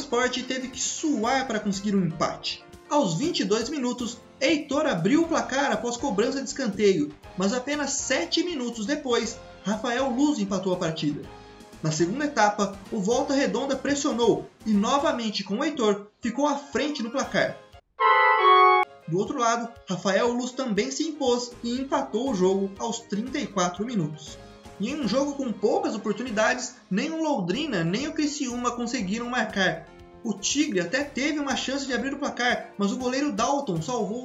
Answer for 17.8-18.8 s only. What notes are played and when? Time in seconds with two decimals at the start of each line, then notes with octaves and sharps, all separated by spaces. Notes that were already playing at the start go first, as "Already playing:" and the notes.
18.00 G#4 A4 B4 C5 B5 C6
18.39 F#4 G#4 C#6